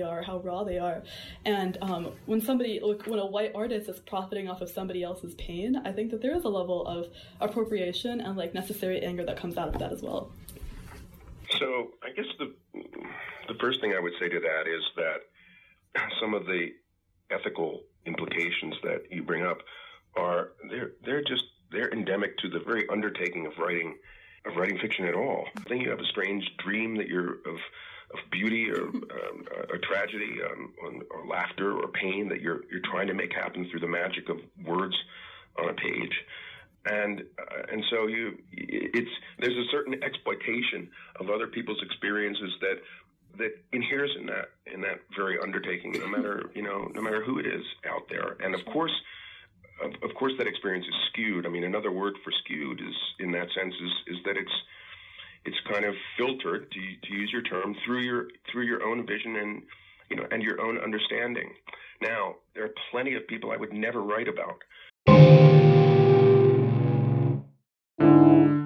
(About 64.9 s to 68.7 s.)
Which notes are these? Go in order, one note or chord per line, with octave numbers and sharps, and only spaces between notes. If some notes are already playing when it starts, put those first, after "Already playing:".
C#2 A#2 D3 D#3 G#3 G4 C5
G#2 D3 E4